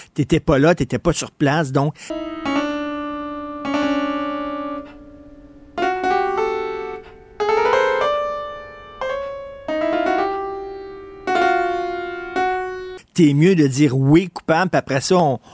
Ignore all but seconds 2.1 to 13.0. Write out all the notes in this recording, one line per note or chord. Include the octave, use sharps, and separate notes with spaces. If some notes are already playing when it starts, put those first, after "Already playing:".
Already playing: D#4 E4
C#4
D4
C#4
D4
C#4
F4
F#4
F#4
G4
A4
G#4
A4
A#4
B4
C5
D5
C5
C#5
D#4
E4
F4
F#4
G4
F#4
F4
F#4
F#4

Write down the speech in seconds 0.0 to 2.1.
t'étais pas là, t'étais pas sur place, donc